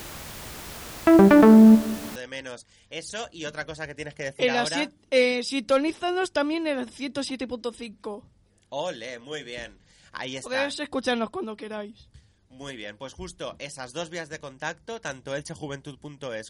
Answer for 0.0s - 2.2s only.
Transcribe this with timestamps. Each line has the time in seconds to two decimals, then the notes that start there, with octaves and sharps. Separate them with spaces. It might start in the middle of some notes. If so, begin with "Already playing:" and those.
1.07 E4
1.19 G3
1.31 D4
1.43 A3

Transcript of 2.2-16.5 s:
de menos eso y otra cosa que tienes que decir ahora. siete- eh, también en el 107.5. Ole, muy bien, ahí está. Podéis escucharnos cuando queráis. Muy bien, pues justo esas dos vías de contacto, tanto elchejuventud.es